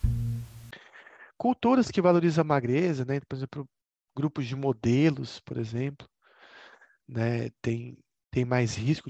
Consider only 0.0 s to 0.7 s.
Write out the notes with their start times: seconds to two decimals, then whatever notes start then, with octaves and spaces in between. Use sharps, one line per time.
0.03 A#2